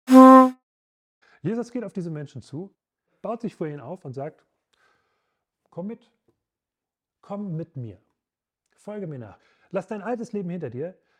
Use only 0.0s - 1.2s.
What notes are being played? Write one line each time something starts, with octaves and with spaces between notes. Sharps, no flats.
C4